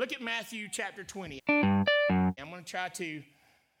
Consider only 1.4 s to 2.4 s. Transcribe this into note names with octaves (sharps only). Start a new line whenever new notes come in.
D4
G2
D5
F#2